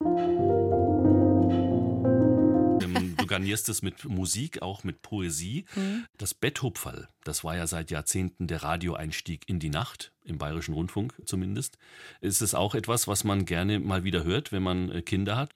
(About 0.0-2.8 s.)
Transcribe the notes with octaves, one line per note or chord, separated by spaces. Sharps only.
D#4
F3 F4
F4
G1 G4
A#4
F2 F5
D#4
C4
G1 D#4
C4
F3
A#1
A#2 C4
D#4
A#1 D#4
F4